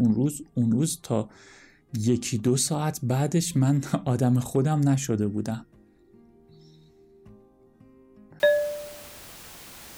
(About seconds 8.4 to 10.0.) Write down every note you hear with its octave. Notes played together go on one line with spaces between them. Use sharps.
D5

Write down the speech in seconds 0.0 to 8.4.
اون روز اون روز تا یکی دو ساعت بعدش من آدم خودم نشده بودم.